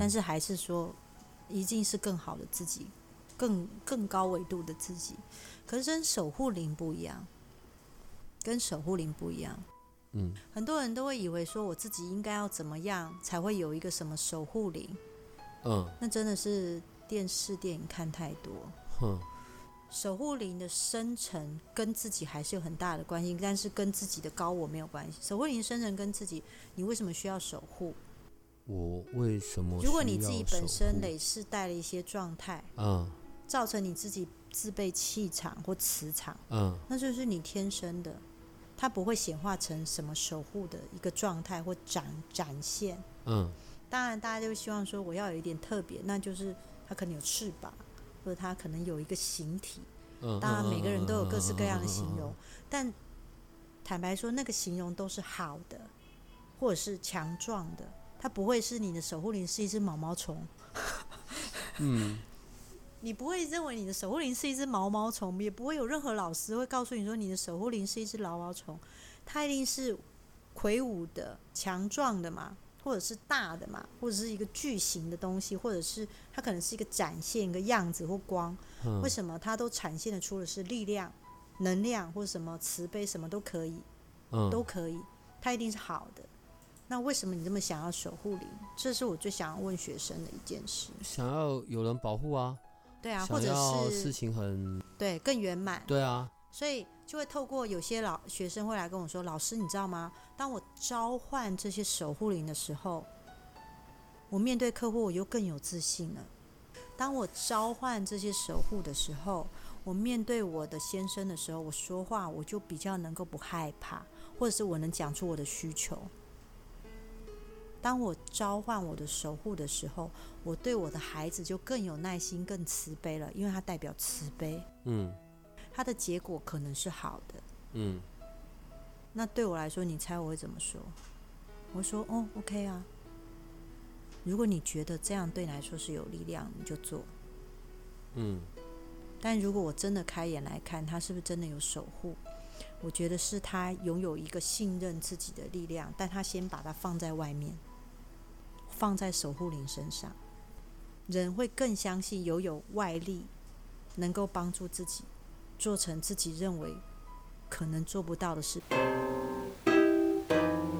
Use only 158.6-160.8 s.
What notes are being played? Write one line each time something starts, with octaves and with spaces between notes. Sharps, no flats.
B1 C3 C5
E4 G4 D#5
F2 E3 D#4 B4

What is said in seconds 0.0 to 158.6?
但是还是说。一定是更好的自己，更更高维度的自己。可是跟守护灵不一样，跟守护灵不一样。嗯，很多人都会以为说我自己应该要怎么样才会有一个什么守护灵。嗯，那真的是电视电影看太多。哼，守护灵的生成跟自己还是有很大的关系，但是跟自己的高我没有关系。守护灵生成跟自己，你为什么需要守护？我为什么？如果你自己本身累世带了一些状态，嗯，造成你自己自备气场或磁场，嗯，那就是你天生的，它不会显化成什么守护的一个状态或展展现，嗯。当然，大家就希望说我要有一点特别，那就是它可能有翅膀，或者它可能有一个形体。嗯。当然，每个人都有各式各样的形容，但坦白说，那个形容都是好的，或者是强壮的。它不会是你的守护灵是一只毛毛虫，嗯，你不会认为你的守护灵是一只毛毛虫，也不会有任何老师会告诉你说你的守护灵是一只毛毛虫，它一定是魁梧的、强壮的嘛，或者是大的嘛，或者是一个巨型的东西，或者是它可能是一个展现一个样子或光，嗯为什么它都展现的出的是力量、能量或者什么慈悲，什么都可以，嗯都可以，它一定是好的。那为什么你这么想要守护灵？这是我最想要问学生的一件事。想要有人保护啊，对啊，或者是事情很对更圆满。对啊，所以就会透过有些老学生会来跟我说：“老师，你知道吗？当我召唤这些守护灵的时候，我面对客户我又更有自信了。当我召唤这些守护的时候，我面对我的先生的时候，我说话我就比较能够不害怕，或者是我能讲出我的需求。当我召唤我的守护的时候，我对我的孩子就更有耐心、更慈悲了，因为它代表慈悲。”嗯它的结果可能是好的。嗯那对我来说，你猜我会怎么说？我说：“哦，OK 啊。如果你觉得这样对你来说是有力量，你就做。嗯但如果我真的开眼来看，他是不是真的有守护？我觉得是他拥有一个信任自己的力量，但他先把它放在外面，放在守护灵身上。人会更相信有有外力能够帮助自己做成自己认为可能做不到的事。